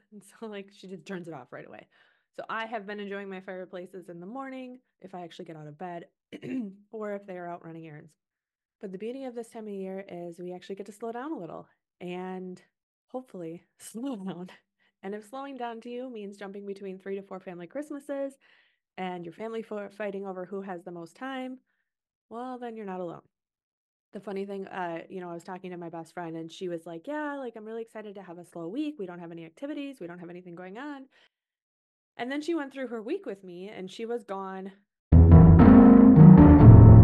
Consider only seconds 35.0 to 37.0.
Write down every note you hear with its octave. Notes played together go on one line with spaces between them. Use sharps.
E2
D1 F#2 E3
F#1 G#3 A#3 C4
D#3 F#3
F1 D#2 D4
D#1 F2 A2 C3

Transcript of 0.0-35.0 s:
And so, like, she just turns it off right away. So, I have been enjoying my fireplaces in the morning if I actually get out of bed or if they are out running errands. But the beauty of this time of year is we actually get to slow down a little and hopefully slow down. And if slowing down to you means jumping between three to four family Christmases and your family fighting over who has the most time, well, then you're not alone. The funny thing, uh, you know, I was talking to my best friend and she was like, Yeah, like I'm really excited to have a slow week. We don't have any activities, we don't have anything going on. And then she went through her week with me and she was gone,